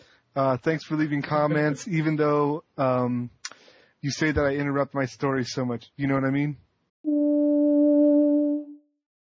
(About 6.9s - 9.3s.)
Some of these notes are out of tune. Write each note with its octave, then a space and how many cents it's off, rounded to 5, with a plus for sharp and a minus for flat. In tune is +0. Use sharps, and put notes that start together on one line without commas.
D4 +0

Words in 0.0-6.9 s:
Uh, thanks for leaving comments, even though um, you say that I interrupt my story so much. You know what I mean?